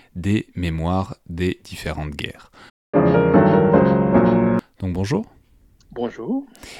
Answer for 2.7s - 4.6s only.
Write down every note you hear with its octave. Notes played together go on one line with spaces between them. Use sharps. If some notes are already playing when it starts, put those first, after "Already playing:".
E2 C#3 F3 G#3 D5
A#4
A1 G2 D#3 F#3 A4
A#4
C#2 C#3 F#3 C5
A#1 A#2 F#3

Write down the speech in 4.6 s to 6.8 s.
Donc bonjour. Bonjour